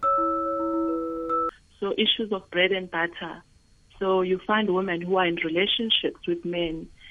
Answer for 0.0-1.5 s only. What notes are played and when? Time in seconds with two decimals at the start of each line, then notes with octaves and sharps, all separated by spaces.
0.03 C#5 E6
0.18 E4
0.31 E4
0.46 C#5
0.60 E4
0.73 E4
0.88 B4
1.02 B4
1.16 B4
1.29 B4 E6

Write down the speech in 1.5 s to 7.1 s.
so issues of bread and butter. So you find women who are in relationships with men